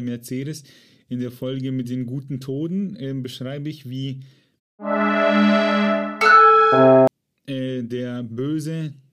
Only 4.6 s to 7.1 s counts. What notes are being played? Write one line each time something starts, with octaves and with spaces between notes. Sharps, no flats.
G#3 D4 E5
A4 G#5 E6 F#6
C3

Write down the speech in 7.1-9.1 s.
äh, der Böse